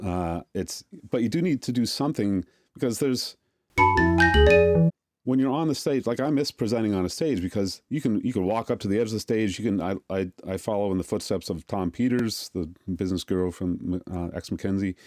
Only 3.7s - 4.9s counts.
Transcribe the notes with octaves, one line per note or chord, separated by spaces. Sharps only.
G2 F#4 A5 B5 C#7
F2 E4 A6
G#5 G6 A#6
D2 G#4 F#7
F2 D5 D#7
E3